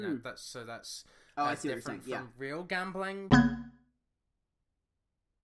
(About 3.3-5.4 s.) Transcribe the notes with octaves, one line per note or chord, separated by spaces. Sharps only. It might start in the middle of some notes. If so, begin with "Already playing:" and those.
A#1 C#3 A#3 B3 F#6 G#6